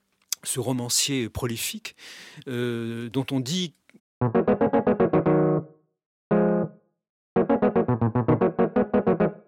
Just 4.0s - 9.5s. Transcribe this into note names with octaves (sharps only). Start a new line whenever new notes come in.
B2
F#3 A#3
G#3 B3
A#3 C#4
A#3 C#4
G#3 B3
F#3 A#3
D#3 F#3
D#3 F#3
F3 G#3
F#3 A#3
A#3 C#4
G#3 B3
F#3 A#3
B2
A#2
B2
B2 D#3
F#3 A#3
F#3 A#3
G#3 B3
G#3 B3
F#3 A#3
F3 G#3